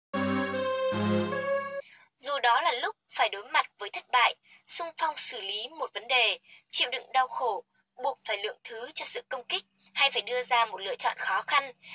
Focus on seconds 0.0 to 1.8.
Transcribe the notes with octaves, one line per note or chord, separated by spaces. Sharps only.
G2 G3 C4 C#5
C5
G#2 F3 G#3
C#5